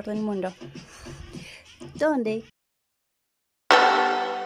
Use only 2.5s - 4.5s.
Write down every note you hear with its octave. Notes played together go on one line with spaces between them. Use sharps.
G3 B3 A4